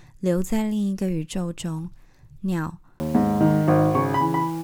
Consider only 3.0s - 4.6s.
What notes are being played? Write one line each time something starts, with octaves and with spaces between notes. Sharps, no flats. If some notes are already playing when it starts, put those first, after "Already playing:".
Already playing: D#2
G#2
D#3
G#1
C#3 C#6
B5
E3
B5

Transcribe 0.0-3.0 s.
留在另一个宇宙中。鸟，